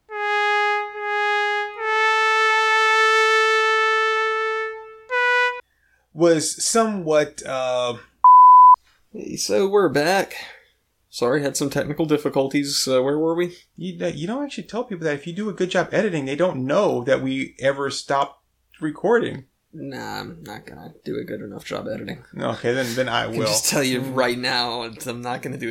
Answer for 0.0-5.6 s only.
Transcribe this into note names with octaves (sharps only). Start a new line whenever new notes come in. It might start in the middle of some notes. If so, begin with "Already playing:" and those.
G#4
G#4
A4
B4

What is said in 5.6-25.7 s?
was somewhat uh Hey, so we're back. Sorry, had some technical difficulties. Uh, where were we? you, you don't actually tell people that if you do a good job editing they don't know that we ever stopped recording Nah, I'm not gonna do a good enough job editing. okay then then i I will just tell you right now, I'm not gonna do